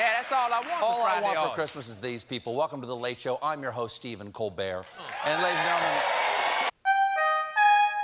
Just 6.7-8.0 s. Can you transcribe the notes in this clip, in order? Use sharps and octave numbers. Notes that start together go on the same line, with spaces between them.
G5
D#5
G#5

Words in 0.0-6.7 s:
Yeah, that's all I want All for I want for. Christmas is these people. Welcome to the Late Show. I'm your host, Stephen Colbert. And ladies and gentlemen,